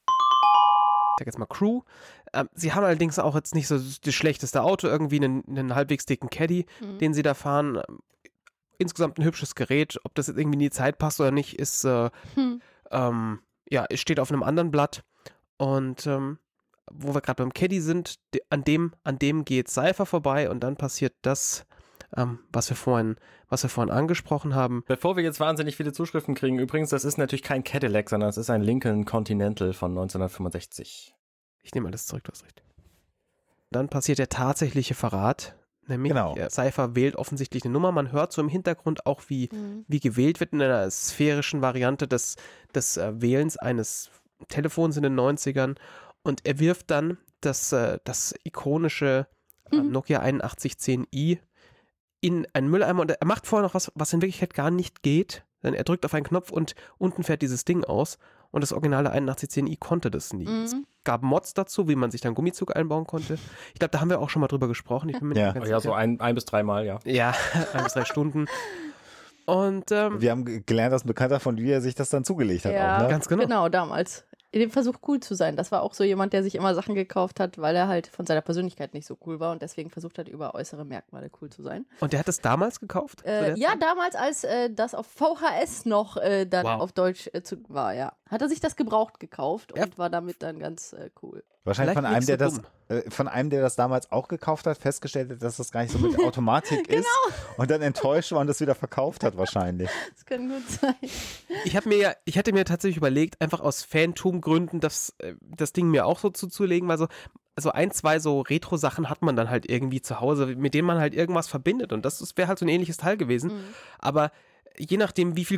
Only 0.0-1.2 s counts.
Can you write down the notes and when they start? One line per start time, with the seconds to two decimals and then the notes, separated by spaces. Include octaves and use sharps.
0.08 C6
0.20 D6
0.31 C6
0.43 G#5
0.54 B5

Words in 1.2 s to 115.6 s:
sag jetzt mal Crew. Ähm, sie haben allerdings auch jetzt nicht so das schlechteste Auto, irgendwie einen, einen halbwegs dicken Caddy, den sie da fahren. Insgesamt ein hübsches Gerät, ob das jetzt irgendwie in die Zeit passt oder nicht, ist, äh, Hm. ähm, ja, es steht auf einem anderen Blatt. Und ähm, wo wir gerade beim Caddy sind, an dem, an dem geht Cypher vorbei und dann passiert das, ähm, was wir vorhin, was wir vorhin angesprochen haben. Bevor wir jetzt wahnsinnig viele Zuschriften kriegen, übrigens, das ist natürlich kein Cadillac, sondern es ist ein Lincoln Continental von 1965. Ich nehme alles zurück, du hast recht. Dann passiert der tatsächliche Verrat, nämlich Genau. Cypher wählt offensichtlich eine Nummer. Man hört so im Hintergrund auch, wie, Mhm. wie gewählt wird in einer sphärischen Variante des, des äh, Wählens eines Telefons in den 90ern. Und er wirft dann das, äh, das ikonische äh, Nokia 8110i in einen Mülleimer und er macht vorher noch was, was in Wirklichkeit gar nicht geht. Denn er drückt auf einen Knopf und unten fährt dieses Ding aus. Und das originale 8110i konnte das nie. Es Mhm. gab Mods dazu, wie man sich dann Gummizug einbauen konnte. Ich glaube, da haben wir auch schon mal drüber gesprochen. Ich bin mir Ja. nicht ganz Oh ja, sicher. so ein, ein bis dreimal, ja. Ja, ein bis drei Stunden. Und ähm, Wir haben ge- gelernt, dass ein Bekannter von Lydia sich das dann zugelegt hat. Ja. Auch, ne? ganz genau. Genau, damals. In dem Versuch cool zu sein. Das war auch so jemand, der sich immer Sachen gekauft hat, weil er halt von seiner Persönlichkeit nicht so cool war und deswegen versucht hat, über äußere Merkmale cool zu sein. Und der hat es damals gekauft? Äh, ja, damals, als äh, das auf VHS noch äh, dann Wow. auf Deutsch äh, zu, war, ja. Hat er sich das gebraucht gekauft Ja. und war damit dann ganz äh, cool. Wahrscheinlich von Vielleicht einem, der das, äh, von einem, der das damals auch gekauft hat, festgestellt hat, dass das gar nicht so mit Automatik ist und dann enttäuscht war und das wieder verkauft hat wahrscheinlich. Das kann gut sein. Ich habe mir ja, ich hatte mir tatsächlich überlegt, einfach aus Phantom-Gründen das, äh, das Ding mir auch so zuzulegen, weil so, so ein, zwei so Retro-Sachen hat man dann halt irgendwie zu Hause, mit denen man halt irgendwas verbindet. Und das wäre halt so ein ähnliches Teil gewesen. Aber je nachdem, wie viel